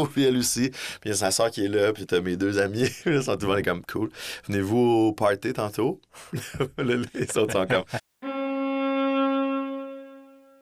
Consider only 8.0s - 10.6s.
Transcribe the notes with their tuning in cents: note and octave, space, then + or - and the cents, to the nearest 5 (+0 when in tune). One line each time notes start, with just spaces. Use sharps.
C#4 -35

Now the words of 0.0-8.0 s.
puis elle aussi. Puis il y a sa soeur qui est là, puis t'as mes deux amis. Ils sont tout le monde comme cool. Venez-vous au party tantôt? Là, les autres sont comme,